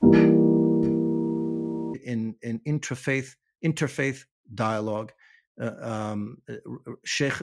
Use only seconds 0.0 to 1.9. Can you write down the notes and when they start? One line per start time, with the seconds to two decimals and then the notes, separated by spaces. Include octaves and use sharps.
0.01 E3 G3 A#3 D#4